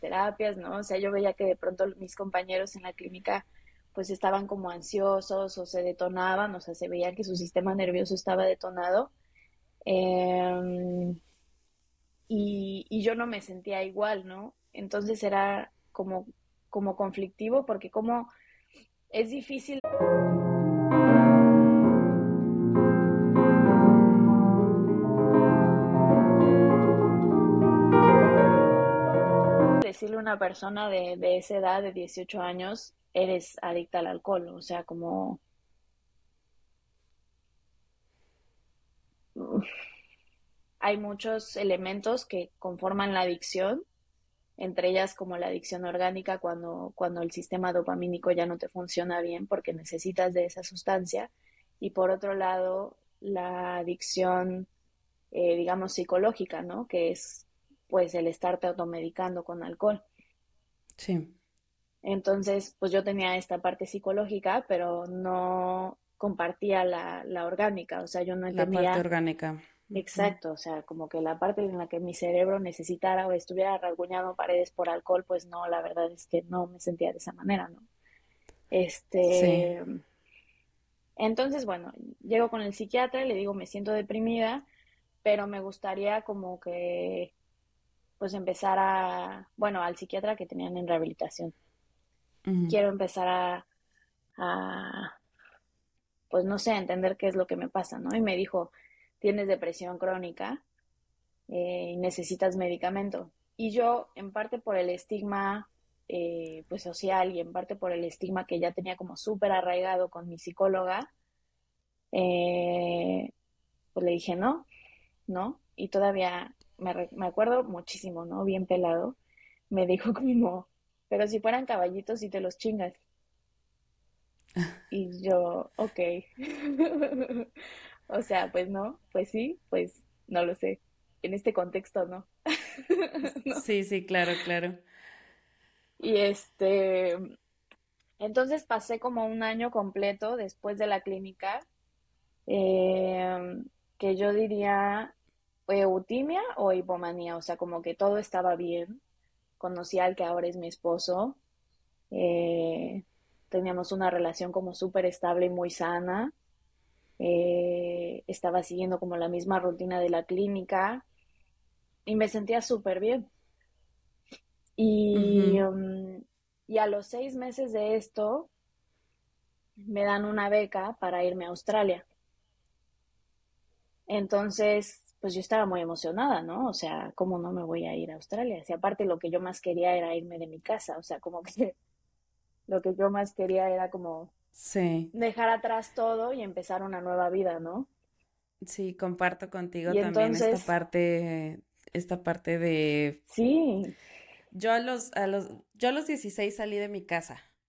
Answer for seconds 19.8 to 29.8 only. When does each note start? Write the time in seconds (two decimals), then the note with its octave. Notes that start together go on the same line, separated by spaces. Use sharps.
19.84 D#5
19.92 C#5
20.00 F3 G#4 C5
20.16 C3
20.31 F3
20.46 C3
20.61 D#3
20.77 C3
20.91 D#3 C4 D#4
21.07 C3 A#3 C#4
21.23 D#3
21.38 C3
21.53 D#3
21.68 C3
21.83 F3 G#3 C4
21.99 A#2
22.14 F3
22.28 A#2
22.44 F3
22.59 A#2
22.75 F3 G#3 C4
22.90 A#2
23.04 F3
23.21 A#2
23.36 F3 G#3 C4
23.50 A#2
23.65 F3 G3 A#3
23.81 A#2
23.97 F3
24.11 A#2
24.27 F3 G3
24.41 A#2
24.57 F3 G#3
24.72 A#2
24.87 D#3 G#3
25.03 C3
25.17 D#3 G#3 C4
25.33 C3 G#3 C4
25.48 F3
25.64 C3
25.79 F3
25.94 C3
26.09 F3 A#3 C#4
26.24 A#2
26.40 F3 C#4 F4
26.54 A#2
26.70 F3 F4 G#4
26.85 A#2 F4 G#4
27.01 F3 F4 G#4
27.16 A#2
27.25 G#4
27.31 F3 D#4 G4
27.47 A#2
27.61 F3 D#4 G4
27.77 A#2
27.92 F3 G4 A#4
28.02 A#4
28.07 A#2 G#4 C5
28.22 F3 C5 D#5
28.37 A#2 A#4 C#5
28.53 D#3
28.68 C3
28.83 D#3
28.99 C3
29.07 D#5
29.13 F3 A#4 C#5
29.29 C3 A#4 C#5
29.44 F3 A#4 C#5
29.59 C3 C4 D#4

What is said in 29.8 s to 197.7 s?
decirle a una persona de, de esa edad, de 18 años, eres adicta al alcohol, o sea, como... Hay muchos elementos que conforman la adicción, entre ellas como la adicción orgánica cuando, cuando el sistema dopamínico ya no te funciona bien porque necesitas de esa sustancia, y por otro lado la adicción, eh, digamos, psicológica, ¿no? Que es pues el estarte automedicando con alcohol. Sí. Entonces, pues yo tenía esta parte psicológica, pero no compartía la, la orgánica, o sea, yo no entendía... La parte orgánica. Exacto, o sea, como que la parte en la que mi cerebro necesitara o estuviera rasguñado paredes por alcohol, pues no, la verdad es que no me sentía de esa manera, ¿no? Este... Entonces, bueno, llego con el psiquiatra y le digo, me siento deprimida, pero me gustaría como que, pues empezar a, bueno, al psiquiatra que tenían en rehabilitación quiero empezar a, pues no sé, a entender qué es lo que me pasa, ¿no? Y me dijo, tienes depresión crónica eh, y necesitas medicamento. Y yo, en parte por el estigma eh, pues social y en parte por el estigma que ya tenía como súper arraigado con mi psicóloga, eh, pues le dije no, no, y todavía me, me acuerdo muchísimo, ¿no? Bien pelado, me dijo como, pero si fueran caballitos y te los chingas. Y yo, ok. o sea, pues no, pues sí, pues no lo sé. En este contexto no. Sí, sí, claro, claro. Y este, entonces pasé como un año completo después de la clínica, em, que yo diría eutimia o hipomanía, o sea, como que todo estaba bien, conocí al que ahora es mi esposo. Eh, teníamos una relación como súper estable y muy sana. Eh, estaba siguiendo como la misma rutina de la clínica y me sentía súper bien. Y, um, y a los seis meses de esto me dan una beca para irme a Australia. Entonces pues yo estaba muy emocionada, ¿no? O sea, ¿cómo no me voy a ir a Australia? Si aparte lo que yo más quería era irme de mi casa, o sea, como que lo que yo más quería era como sí. dejar atrás todo y empezar una nueva vida, ¿no? Sí, comparto contigo también esta parte, esta parte de... Sí. Yo a los, a los, yo a los 16 salí de mi casa